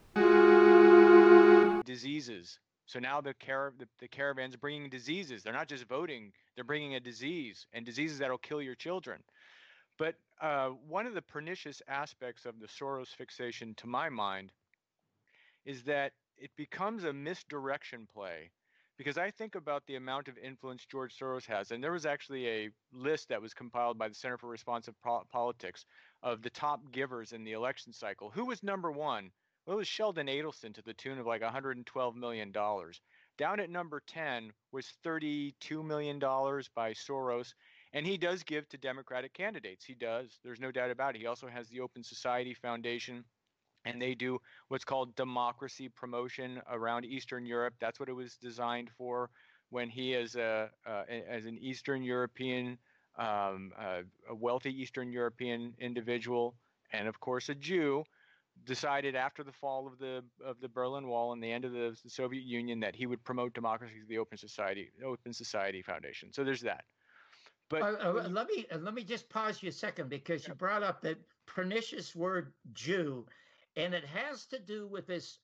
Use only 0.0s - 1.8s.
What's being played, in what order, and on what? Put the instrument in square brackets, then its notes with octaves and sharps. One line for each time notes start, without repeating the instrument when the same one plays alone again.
[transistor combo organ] G#3 F#4 [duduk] F4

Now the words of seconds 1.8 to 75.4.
diseases. So now the, car- the, the caravan's bringing diseases. They're not just voting; they're bringing a disease and diseases that'll kill your children. But uh, one of the pernicious aspects of the Soros fixation, to my mind, is that it becomes a misdirection play. Because I think about the amount of influence George Soros has, and there was actually a list that was compiled by the Center for Responsive Po- Politics of the top givers in the election cycle. Who was number one? Well, it was Sheldon Adelson to the tune of like 112 million dollars. Down at number 10 was 32 million dollars by Soros, and he does give to Democratic candidates. He does. There's no doubt about it. He also has the Open Society Foundation, and they do what's called democracy promotion around Eastern Europe. That's what it was designed for. When he, as a uh, as an Eastern European, um, uh, a wealthy Eastern European individual, and of course a Jew, decided after the fall of the of the Berlin Wall and the end of the, Soviet Union that he would promote democracy through the Open Society Open Society Foundation. So there's that. But Uh, uh, let me uh, let me just pause you a second because you brought up that pernicious word Jew, and it has to do with this